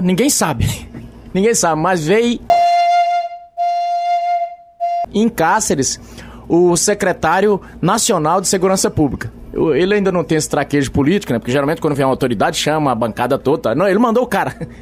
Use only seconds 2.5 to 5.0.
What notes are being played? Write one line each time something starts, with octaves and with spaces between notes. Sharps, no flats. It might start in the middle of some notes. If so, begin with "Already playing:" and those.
Already playing: F5
F5
F5